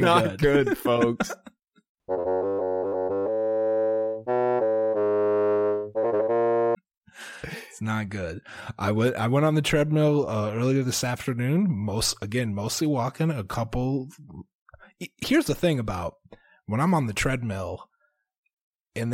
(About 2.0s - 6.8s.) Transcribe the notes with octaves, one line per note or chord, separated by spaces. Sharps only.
F#2
F2
F#2
G2
F#2
G2
F#2
G2
A2
B2
A2
G#2
A2
A#2
G#2
A2
A#2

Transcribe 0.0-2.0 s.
not good. good, folks.